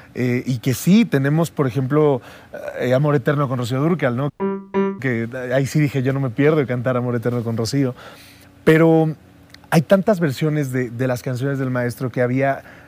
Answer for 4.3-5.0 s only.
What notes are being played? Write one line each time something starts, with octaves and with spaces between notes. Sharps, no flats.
G3
G3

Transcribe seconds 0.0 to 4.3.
eh, y que sí tenemos, por ejemplo, eh, Amor Eterno con Rocío Durcal, ¿no?